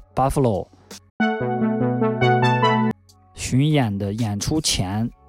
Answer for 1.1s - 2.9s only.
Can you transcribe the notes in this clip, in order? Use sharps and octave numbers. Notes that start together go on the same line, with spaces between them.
A3 F#5
B2
A3
B2
A3
B2 F#5
B2 A5
A3 B5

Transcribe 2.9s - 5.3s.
巡演的演出前